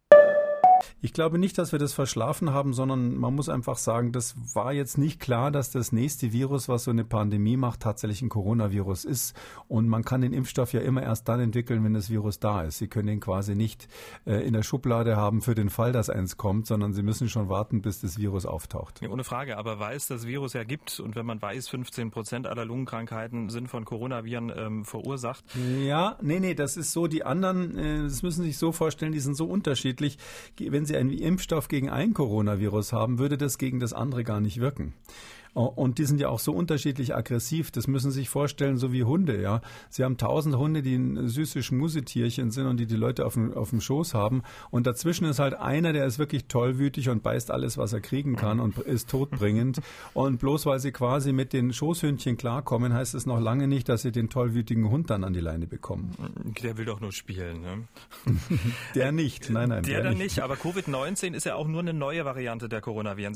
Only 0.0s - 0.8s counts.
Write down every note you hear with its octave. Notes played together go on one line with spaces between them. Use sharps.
D5
F#5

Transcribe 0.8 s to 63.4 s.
Ich glaube nicht, dass wir das verschlafen haben, sondern man muss einfach sagen, das war jetzt nicht klar, dass das nächste Virus, was so eine Pandemie macht, tatsächlich ein Coronavirus ist. Und man kann den Impfstoff ja immer erst dann entwickeln, wenn das Virus da ist. Sie können ihn quasi nicht äh, in der Schublade haben für den Fall, dass eins kommt, sondern Sie müssen schon warten, bis das Virus auftaucht. Ja, ohne Frage, aber weil es das Virus ja gibt und wenn man weiß, 15 Prozent aller Lungenkrankheiten sind von Coronaviren ähm, verursacht. Ja, nee, nee, das ist so, die anderen, äh, das müssen Sie sich so vorstellen, die sind so unterschiedlich. Wenn Sie einen Impfstoff gegen ein Coronavirus haben, würde das gegen das andere gar nicht wirken. Und die sind ja auch so unterschiedlich aggressiv. Das müssen Sie sich vorstellen, so wie Hunde, ja. Sie haben tausend Hunde, die ein süße Schmusetierchen sind und die die Leute auf dem, auf dem Schoß haben. Und dazwischen ist halt einer, der ist wirklich tollwütig und beißt alles, was er kriegen kann und ist todbringend. und bloß weil sie quasi mit den Schoßhündchen klarkommen, heißt es noch lange nicht, dass sie den tollwütigen Hund dann an die Leine bekommen. Der will doch nur spielen, ne? der nicht, nein, nein. Der, der dann nicht, aber Covid-19 ist ja auch nur eine neue Variante der Coronaviren.